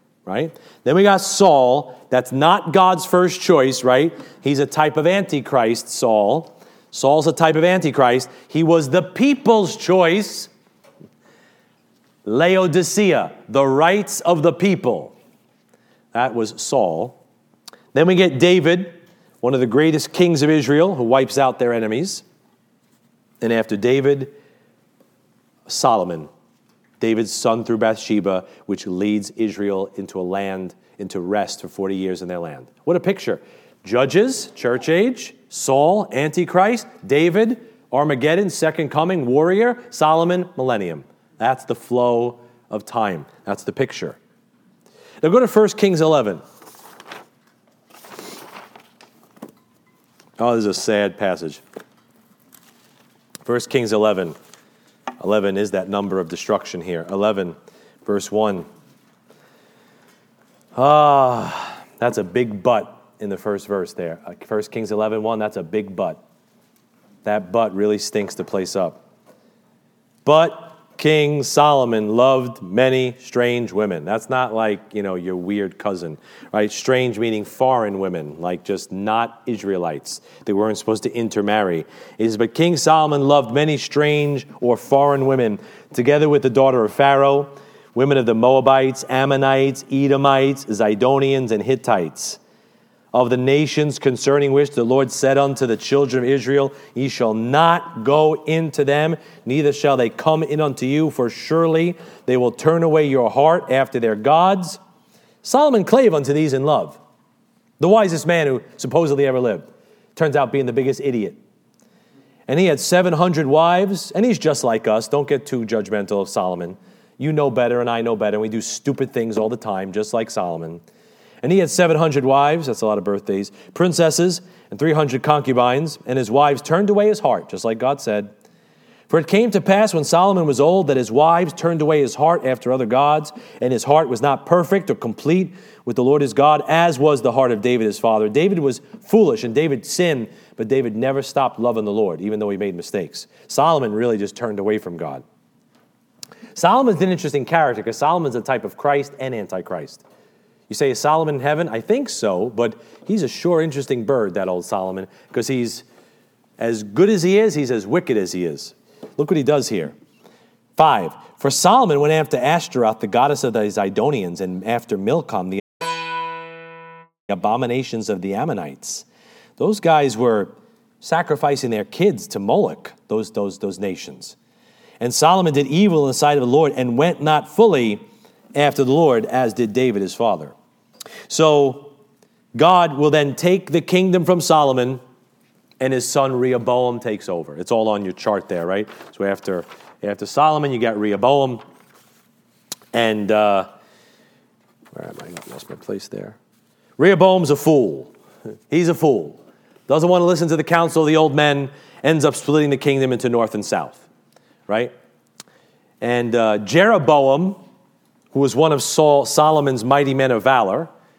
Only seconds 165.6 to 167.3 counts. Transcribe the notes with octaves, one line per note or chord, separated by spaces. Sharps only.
E3 B4